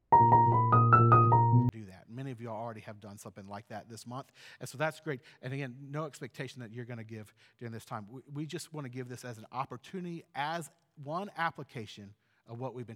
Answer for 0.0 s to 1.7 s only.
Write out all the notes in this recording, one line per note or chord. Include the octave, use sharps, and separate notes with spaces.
A#5
A#2
A#5
A#2
B5
A#2 D#6
E6
A#2
D#6
A#2
A#5
B2